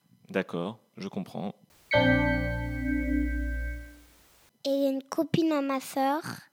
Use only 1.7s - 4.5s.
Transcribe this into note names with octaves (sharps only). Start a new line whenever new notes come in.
A#1 C4 D4 G6 B6 C#7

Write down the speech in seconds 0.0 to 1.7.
D'accord, je comprends.